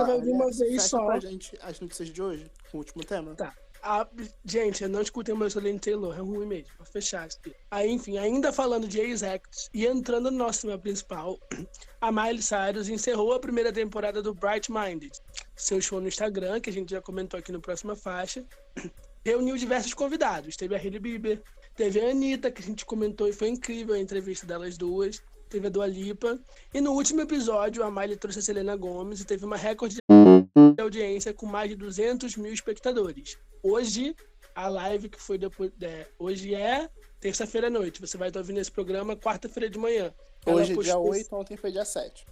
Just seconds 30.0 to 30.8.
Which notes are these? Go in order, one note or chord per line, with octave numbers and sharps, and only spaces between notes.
G#2
F#2
D3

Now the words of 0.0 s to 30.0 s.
você vai ouvir uma vez só. pra gente as notícias de hoje, com o último tema. Tá. A- gente, não escutem mais Solene Taylor, é ruim mesmo, vou fechar isso aqui. Aí, enfim, ainda falando de ex-acts e entrando no nosso tema principal, a Miley Cyrus encerrou a primeira temporada do Bright Minded, seu show no Instagram, que a gente já comentou aqui no próxima faixa. Reuniu diversos convidados, teve a Hailey Bieber, teve a Anitta, que a gente comentou e foi incrível a entrevista delas duas. Teve a Dua Lipa. E no último episódio, a Miley trouxe a Selena Gomez e teve uma recorde de